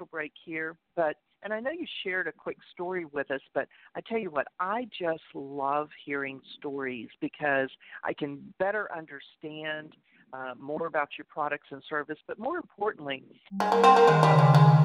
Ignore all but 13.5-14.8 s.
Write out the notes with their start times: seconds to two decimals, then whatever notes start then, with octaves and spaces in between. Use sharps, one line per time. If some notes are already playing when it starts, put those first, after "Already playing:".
Already playing: G3
13.60 G#3
13.72 A#3
13.84 C4
13.96 A#3
14.07 D#3 G#3
14.23 G3
14.31 C#3
14.39 G#3
14.54 D#3 G#3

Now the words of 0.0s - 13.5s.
break here, but and I know you shared a quick story with us, but I tell you what, I just love hearing stories because I can better understand uh, more about your products and service, but more importantly,